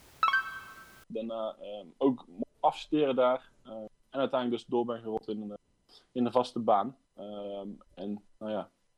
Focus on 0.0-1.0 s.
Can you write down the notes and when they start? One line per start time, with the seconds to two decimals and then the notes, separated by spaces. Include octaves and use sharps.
0.23 E6
0.28 C#6
0.33 G6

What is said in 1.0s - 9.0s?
daarna ook mocht afstuderen daar. Eh, en uiteindelijk dus door ben gerold in een, in een vaste baan. En nou ja,